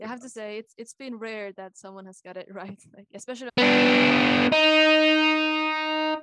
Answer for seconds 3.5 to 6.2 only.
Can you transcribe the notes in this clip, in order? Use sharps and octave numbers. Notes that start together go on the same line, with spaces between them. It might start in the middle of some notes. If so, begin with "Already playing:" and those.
B3 D4
D#4